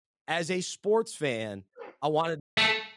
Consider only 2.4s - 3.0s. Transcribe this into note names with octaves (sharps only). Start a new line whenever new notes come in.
A3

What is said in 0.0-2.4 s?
as a sports fan, I wanted